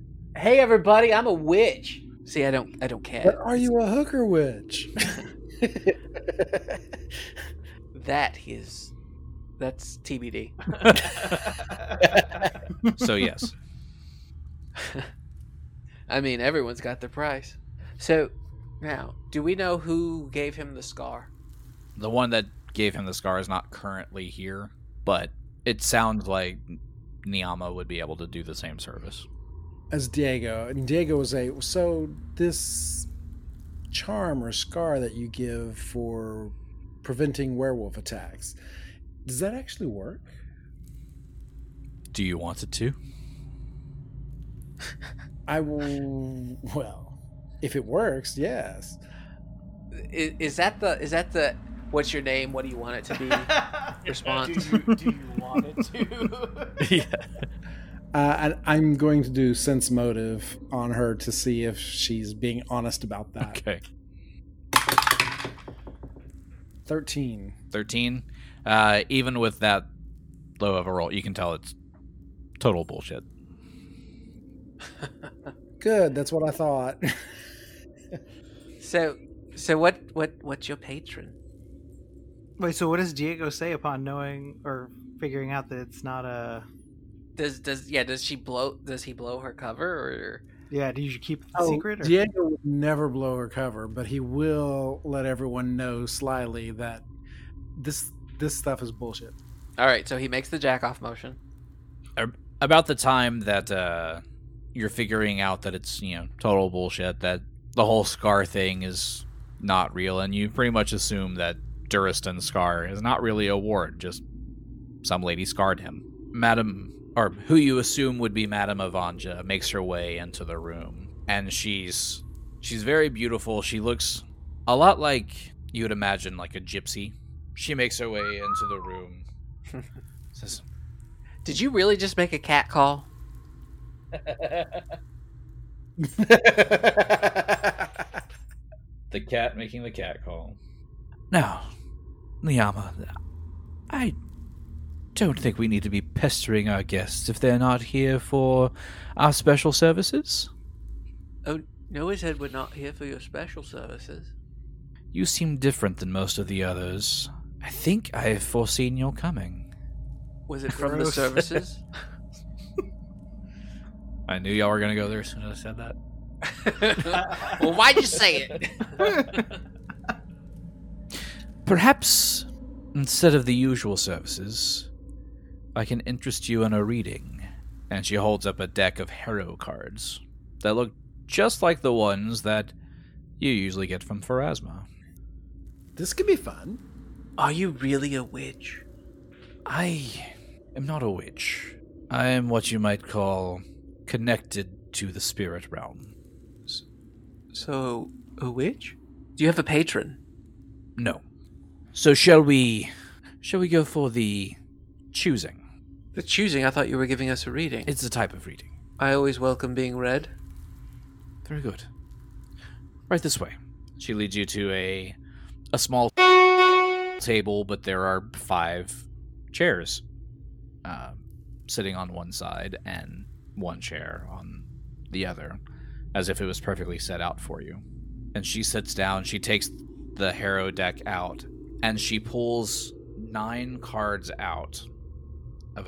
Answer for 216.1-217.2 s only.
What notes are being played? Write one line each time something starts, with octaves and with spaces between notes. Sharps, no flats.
F#4
F#4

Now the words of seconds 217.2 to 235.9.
table, but there are five chairs um, sitting on one side and one chair on the other, as if it was perfectly set out for you. And she sits down. She takes the Harrow deck out, and she pulls nine cards out of